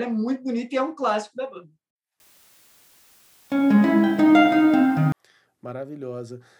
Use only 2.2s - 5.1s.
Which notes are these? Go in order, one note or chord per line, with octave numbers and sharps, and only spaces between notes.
C#4
G#3
E4
G5
D#4
F5
D#4
C4
D#3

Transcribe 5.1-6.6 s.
Maravilhosa.